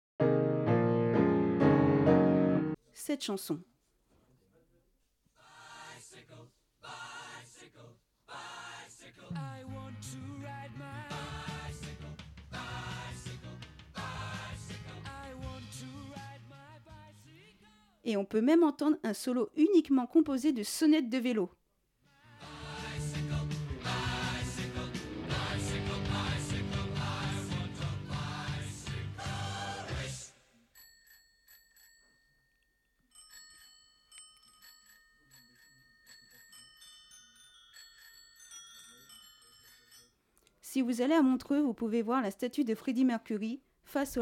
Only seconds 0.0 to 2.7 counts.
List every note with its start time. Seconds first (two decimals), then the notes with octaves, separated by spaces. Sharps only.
0.20 C3 D#3 A#3 D#4 G#4
0.66 A#2 F3 A#3
1.14 F#2 F3 G#3
1.60 F#1 F2 D#3 G#3 C#4
2.06 F#2 C#3 F#3 A#3 D#4
2.55 D#3